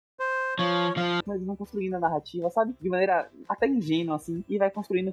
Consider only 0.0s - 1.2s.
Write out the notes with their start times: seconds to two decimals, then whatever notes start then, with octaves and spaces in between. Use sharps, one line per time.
0.20 C5
0.58 F3 C#5
0.97 F3 F5